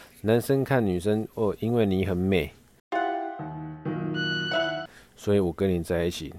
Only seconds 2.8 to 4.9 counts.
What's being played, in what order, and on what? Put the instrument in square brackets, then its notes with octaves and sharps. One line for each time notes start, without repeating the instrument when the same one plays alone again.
[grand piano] E4 G4 [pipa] F4 F#5
[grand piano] D#2
F#2 A#2 D#3
[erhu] F#6
[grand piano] D#2 [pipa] E4 E5 F#5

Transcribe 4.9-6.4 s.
所以我跟你在一起。